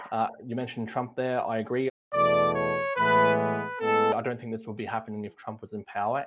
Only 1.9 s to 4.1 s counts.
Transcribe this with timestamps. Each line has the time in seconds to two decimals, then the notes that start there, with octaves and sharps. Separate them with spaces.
2.14 E2 B2 A3 D5
2.55 C#5
2.97 A2 E3 G#3 B3 B4
3.39 B4
3.80 A2 G#3 B3 A4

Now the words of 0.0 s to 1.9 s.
Uh, you mentioned Trump there. I agree.